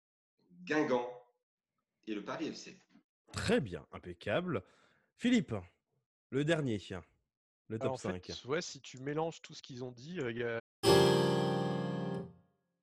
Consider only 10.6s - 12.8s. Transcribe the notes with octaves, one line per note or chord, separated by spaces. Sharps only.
G2 C#3 F3 A#3 F#4 G4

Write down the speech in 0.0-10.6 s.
Guingamp, et le Paris FC. Très bien, impeccable. Philippe, le dernier, le top 5. ouais, si tu mélanges tout ce qu'ils ont dit, euh, il y,